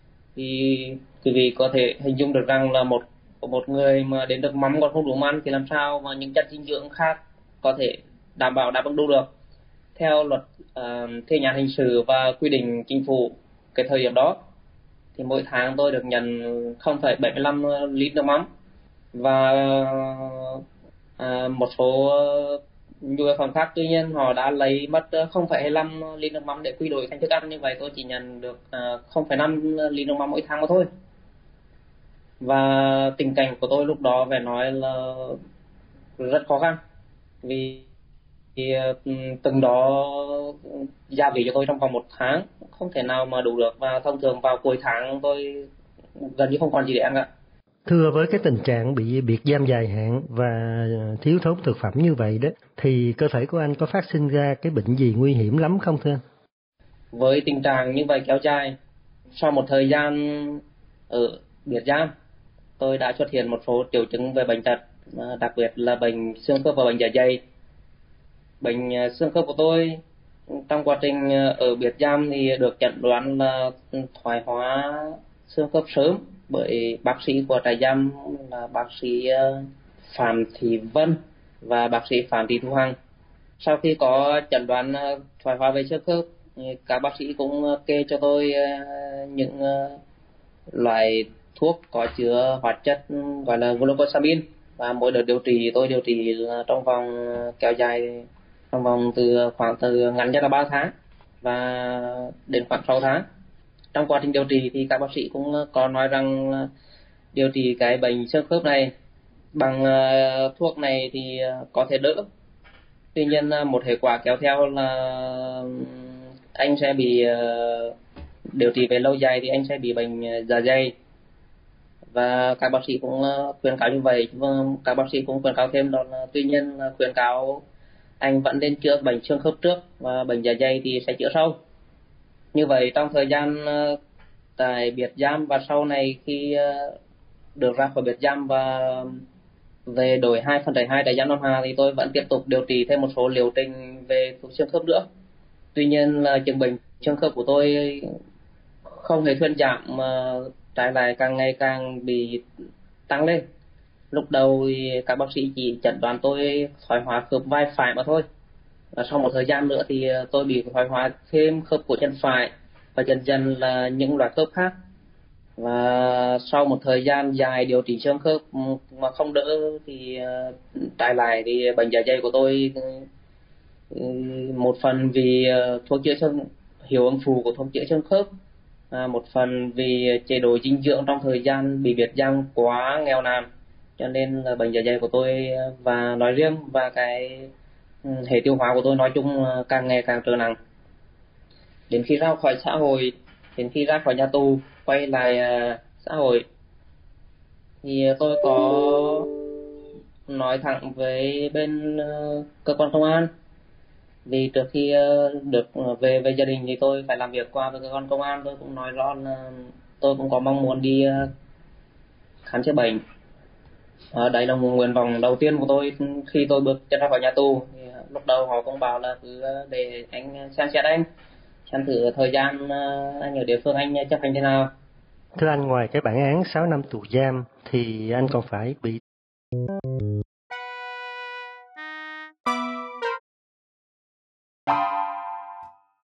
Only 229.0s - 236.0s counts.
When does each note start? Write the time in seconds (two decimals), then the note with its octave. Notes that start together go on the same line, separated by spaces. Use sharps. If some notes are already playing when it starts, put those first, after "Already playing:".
229.52 B2
229.68 G3
229.84 C3
230.00 G#2
230.51 B4 F#5
231.77 D#4
232.46 B3 E5 B5 D6
233.02 A#4 C5 B5
234.67 F5 G5 A5 B5 C6 D#6